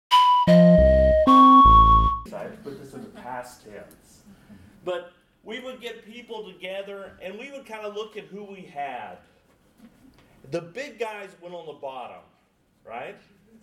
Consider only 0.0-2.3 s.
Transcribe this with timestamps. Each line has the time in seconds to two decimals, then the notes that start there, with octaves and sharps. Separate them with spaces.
0.12 B5
0.47 F3 D#5
0.78 C2
1.27 C4 C#6
1.65 A1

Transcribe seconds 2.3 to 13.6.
So I put this in the past tense. But we would get people together and we would kind of look at who we had. The big guys went on the bottom, right?